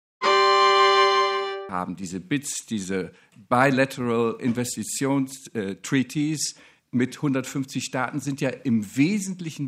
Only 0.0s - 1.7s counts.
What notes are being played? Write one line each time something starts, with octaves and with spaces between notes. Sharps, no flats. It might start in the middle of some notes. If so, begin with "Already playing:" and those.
G4 D5 C6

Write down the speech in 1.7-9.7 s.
haben, diese BITS, diese Bilateral Investitions äh, Treaties mit 150 Staaten, sind ja im Wesentlichen